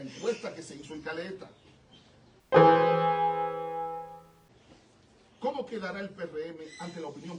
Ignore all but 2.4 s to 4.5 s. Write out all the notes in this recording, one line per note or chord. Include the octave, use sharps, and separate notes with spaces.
E3 G#4 C5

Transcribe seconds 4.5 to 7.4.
¿Cómo quedará el PRM ante la opinión